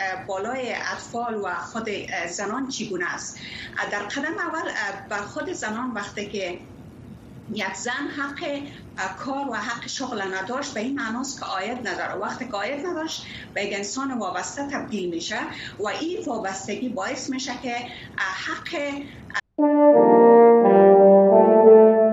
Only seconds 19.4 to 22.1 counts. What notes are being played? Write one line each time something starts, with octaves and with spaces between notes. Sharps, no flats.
D4
F2 D#3 G3 A#3
G2 F3 G3
G3
A#2 G3 A3
A3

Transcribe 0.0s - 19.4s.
بالای اطفال و خود زنان چگونه است؟ در قدم اول بر خود زنان وقتی که یک زن حق کار و حق شغل نداشت. به این معناست که آید نداره. وقتی که آید نداشت به یک انسان وابسته تبدیل میشه و این وابستگی باعث میشه که حق